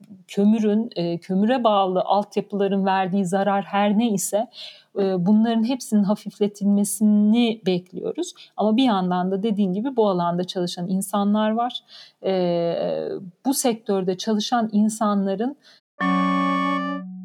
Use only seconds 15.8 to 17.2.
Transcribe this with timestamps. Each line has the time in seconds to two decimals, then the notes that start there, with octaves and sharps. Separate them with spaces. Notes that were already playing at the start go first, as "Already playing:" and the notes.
16.01 F#3 C#4 D5 C#6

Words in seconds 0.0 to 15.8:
kömürün, kömüre bağlı altyapıların verdiği zarar her ne ise bunların hepsinin hafifletilmesini bekliyoruz. Ama bir yandan da dediğin gibi bu alanda çalışan insanlar var. Bu sektörde çalışan insanların